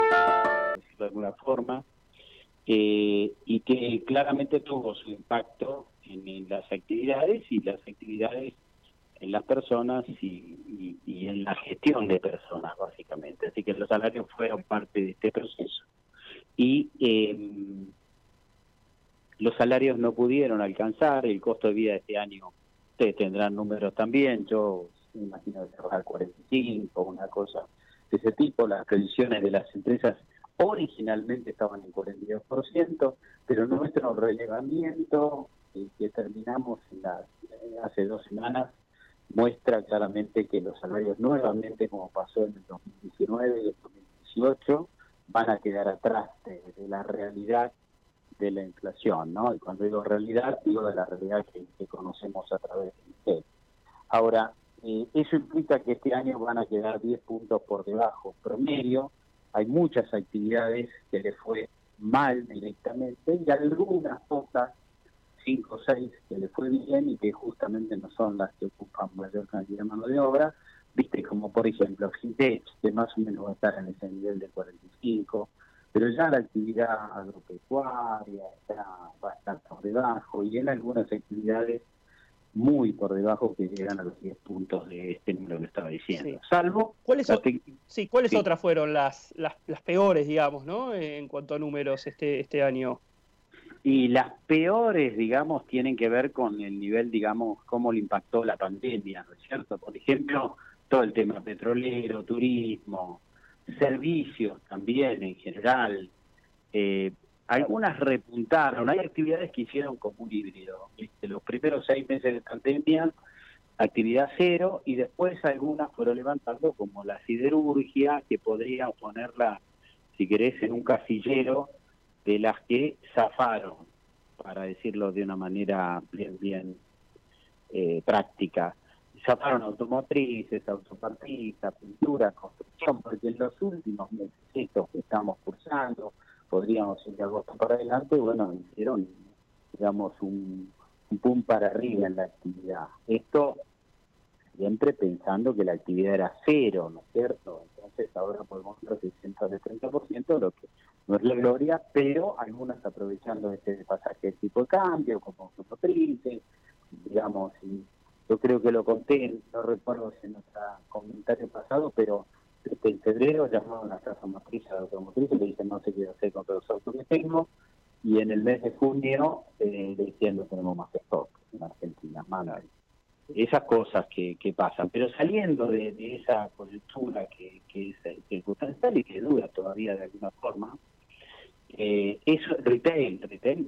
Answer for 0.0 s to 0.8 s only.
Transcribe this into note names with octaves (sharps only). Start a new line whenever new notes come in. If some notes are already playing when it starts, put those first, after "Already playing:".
Already playing: A4
F5
E5
D5